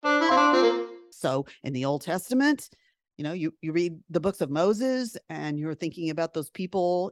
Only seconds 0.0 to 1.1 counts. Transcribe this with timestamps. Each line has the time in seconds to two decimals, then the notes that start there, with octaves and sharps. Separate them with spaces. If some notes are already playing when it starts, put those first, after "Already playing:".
0.05 D4 C5
0.21 E4
0.28 C4 F5 C6
0.37 D4
0.53 C4 F4
0.63 A#3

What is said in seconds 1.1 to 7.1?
So, in the Old Testament, you know you you read the books of moses and you're thinking about those people